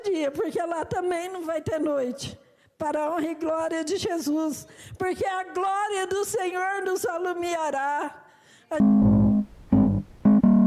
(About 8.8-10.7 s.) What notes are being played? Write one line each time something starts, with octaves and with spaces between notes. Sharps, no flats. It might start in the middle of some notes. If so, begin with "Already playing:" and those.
Already playing: G#3 C4
A#1 G#2
G#1 G2 G#3 C4
G#3 C4
G3 A#3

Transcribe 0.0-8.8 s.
dia, porque lá também não vai ter noite para a honra e glória de Jesus, porque a glória do Senhor nos alumiará. A